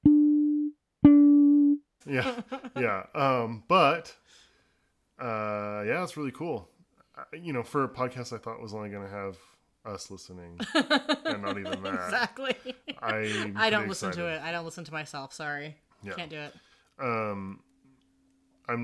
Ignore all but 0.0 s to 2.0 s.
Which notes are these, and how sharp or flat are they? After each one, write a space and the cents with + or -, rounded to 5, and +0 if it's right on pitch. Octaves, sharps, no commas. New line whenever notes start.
D4 +20
D4 -25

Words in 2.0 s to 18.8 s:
yeah yeah um but uh yeah it's really cool you know for a podcast i thought was only gonna have us listening and not even that Exactly. I'm I don't listen to it. I don't listen to myself. Sorry. Yeah. Can't do it. Um, I'm